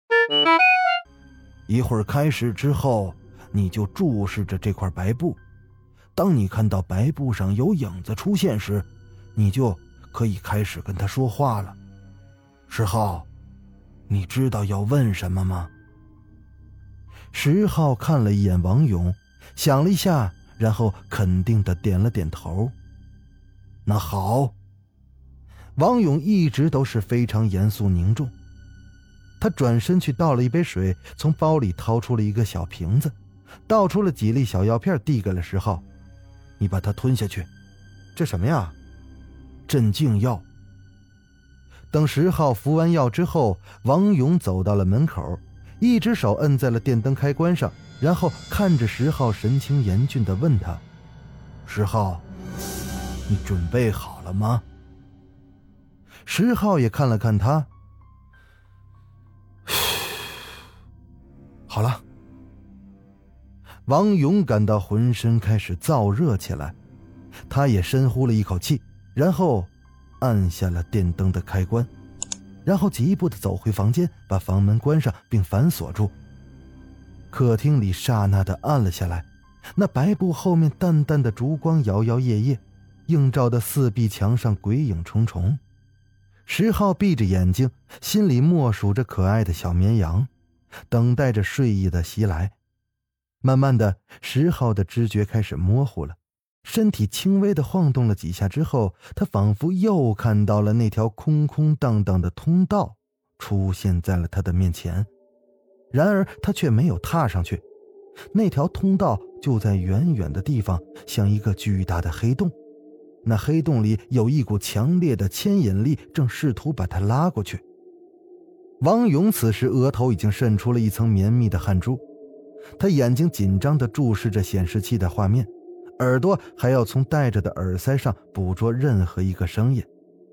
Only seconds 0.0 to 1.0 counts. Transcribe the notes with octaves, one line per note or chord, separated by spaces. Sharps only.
A#4 A6
D3 F#7
E4 B5
F#5 D#7
F5